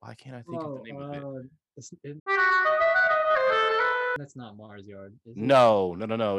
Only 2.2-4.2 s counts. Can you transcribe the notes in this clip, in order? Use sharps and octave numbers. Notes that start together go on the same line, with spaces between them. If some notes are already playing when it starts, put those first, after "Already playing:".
G4
F#4
F#4
D#5
E5
F#5
D#5
D#5
C5
A4
A4
B4